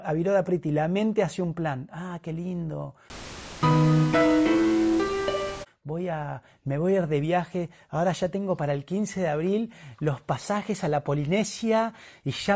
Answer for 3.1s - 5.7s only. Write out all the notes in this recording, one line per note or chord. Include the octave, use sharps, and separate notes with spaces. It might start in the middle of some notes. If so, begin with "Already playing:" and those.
D#3 B3 B5 D#6
D#4 B4 E5 F#6
A3 E4 F#4 C5
G4
D5